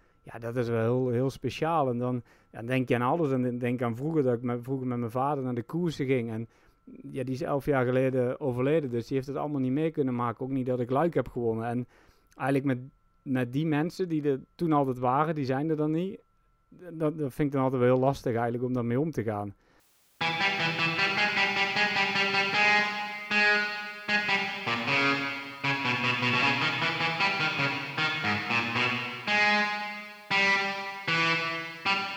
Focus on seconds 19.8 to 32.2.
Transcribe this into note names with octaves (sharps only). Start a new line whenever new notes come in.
E3
G3
E3
E3
G3
G#3
G3
G3
G#3
G3
G3
G3
G#3
G#3
G#3
G3
A#2
C#3
C#3
B2
B2
B2
B2
C#3
D#3
E3
E3
G3
D#3
C#3
D#3
G#2
A#2
B2
G#3
G3
E3
G3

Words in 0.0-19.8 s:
Ja, dat is wel heel, heel speciaal. En dan denk je aan alles. En denk aan vroeger dat ik met, vroeger met mijn vader naar de koersen ging. En ja, die is elf jaar geleden overleden. Dus die heeft het allemaal niet mee kunnen maken. Ook niet dat ik Luik heb gewonnen. En eigenlijk met, met die mensen die er toen altijd waren, die zijn er dan niet. Dat, dat vind ik dan altijd wel heel lastig eigenlijk om daarmee om te gaan.